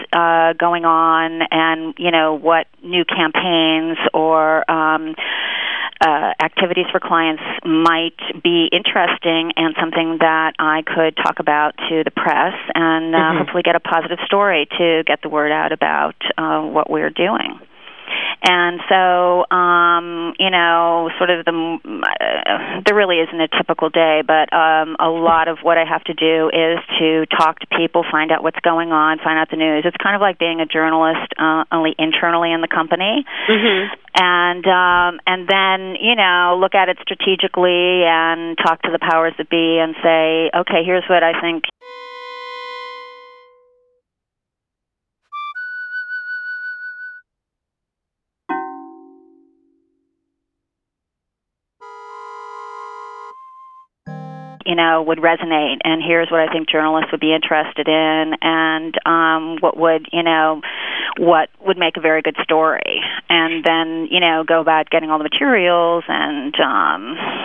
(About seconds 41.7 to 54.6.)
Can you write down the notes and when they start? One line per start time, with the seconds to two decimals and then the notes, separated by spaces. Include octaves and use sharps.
41.83 B4 C6
45.32 D6
45.55 F#6
48.49 C#4 E4 F#4
51.81 G#4 A#4 B5
52.08 C6
54.06 D#3 G3 C4 G#6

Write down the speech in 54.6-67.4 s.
you know would resonate, and here's what I think journalists would be interested in, and um, what would you know what would make a very good story, and then you know go about getting all the materials and um,